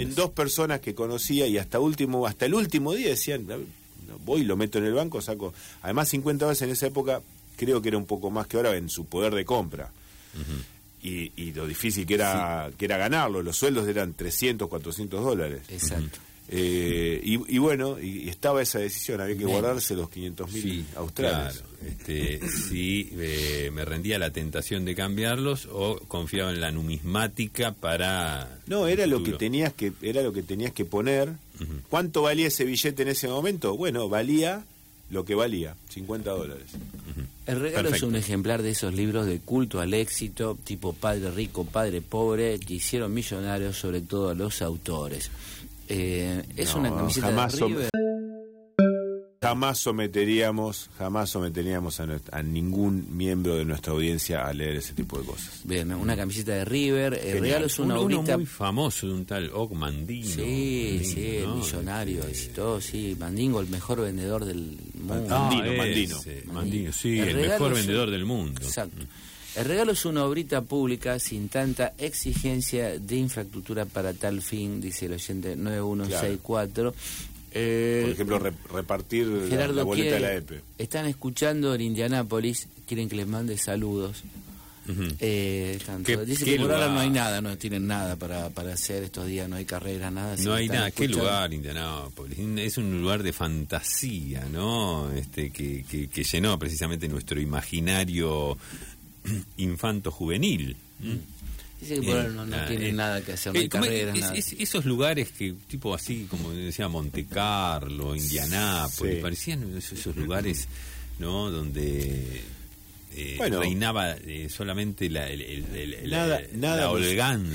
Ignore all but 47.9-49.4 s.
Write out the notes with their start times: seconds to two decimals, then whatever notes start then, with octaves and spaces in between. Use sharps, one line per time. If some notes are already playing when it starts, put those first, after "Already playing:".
47.94 A3
48.79 G3